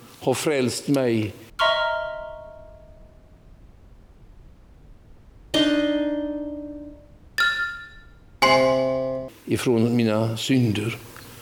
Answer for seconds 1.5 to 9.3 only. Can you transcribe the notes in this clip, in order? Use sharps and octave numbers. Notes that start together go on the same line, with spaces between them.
D#5 E5 A#5 C6 C#6 F6
D4 D#4 C6
F6 A6
C3 G#5 C6 C7